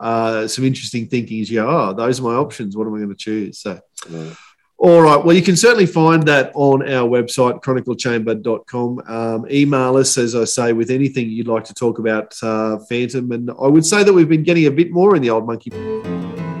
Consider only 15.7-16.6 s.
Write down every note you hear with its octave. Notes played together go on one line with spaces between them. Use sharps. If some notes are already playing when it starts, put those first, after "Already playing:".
C3 A3 F#4 A4 B4
F3 C4 C#4 D#4
G3 A#3
E3 E4 C5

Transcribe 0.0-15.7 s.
uh, some interesting thinking. As you go, oh, those are my options. What am I going to choose? So. Yeah. All right. Well, you can certainly find that on our website, chroniclechamber.com. Um, email us, as I say, with anything you'd like to talk about uh, Phantom. And I would say that we've been getting a bit more in the Old Monkey